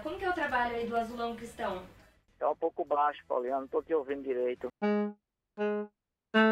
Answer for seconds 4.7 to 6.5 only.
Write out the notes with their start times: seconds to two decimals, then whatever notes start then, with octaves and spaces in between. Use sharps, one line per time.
4.82 G#3
5.59 G#3
6.35 A3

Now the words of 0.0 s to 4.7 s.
Como que é o trabalho aí do Azulão Cristão? É um pouco baixo, Paulinha, não tô te ouvindo direito.